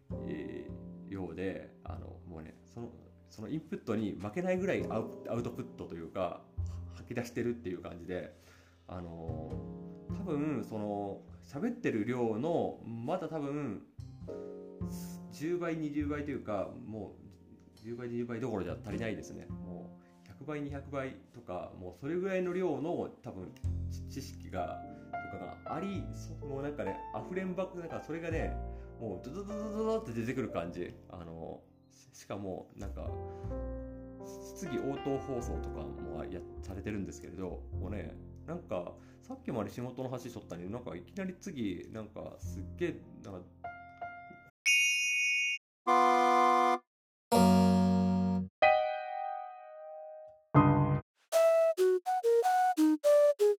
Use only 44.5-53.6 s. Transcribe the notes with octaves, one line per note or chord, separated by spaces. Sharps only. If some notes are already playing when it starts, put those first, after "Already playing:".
C#7 D#7 F7
B3 F4 C6 D6
F#2 A#3
D#5 F#5 G5 B6 D#7
C#2 G2 D3 C6 D#6
E5
F#4
F#5
A#4
F#5
D#4
D5
G#4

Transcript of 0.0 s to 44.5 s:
えー、ようであのもうねそのそのインプットに負けないぐらいアウトプットというか吐き出してるっていう感じであの多分その喋ってる量のまだ多分 10倍20倍というかも う10倍20倍どころじゃ足りないですね。もう100倍200倍とかもうそれぐらいの量の多分 知識がとかがありもうなんかね溢れんばくなんかそれがねもうドドドドドドって出てくる感じ。あのしかもなんか質疑応答放送とかもやされてるんですけれどもねなんかさっきまで仕事の話しとったのになんかいきなり次なんかすっげえなんか